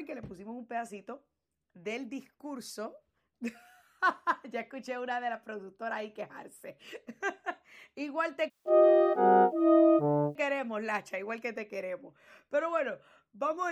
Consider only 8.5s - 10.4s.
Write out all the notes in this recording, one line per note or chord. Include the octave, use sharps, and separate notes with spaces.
F4 G4 D#5
G3 C4 F#4 G#4 A#4 F#5
E4 D#5
D3